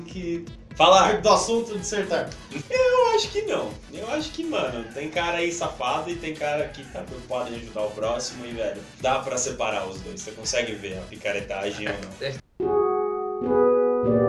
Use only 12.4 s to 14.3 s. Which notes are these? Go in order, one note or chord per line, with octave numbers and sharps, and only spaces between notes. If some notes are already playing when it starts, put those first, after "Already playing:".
F#4 G#4
B3 G#4 B4
A#2 A#3 G4 D5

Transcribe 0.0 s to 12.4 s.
que Falar. do assunto dissertar. Eu acho que não. Eu acho que, mano, tem cara aí safado e tem cara que tá preocupado em ajudar o próximo e, velho, dá pra separar os dois. Você consegue ver a picaretagem ou não. É,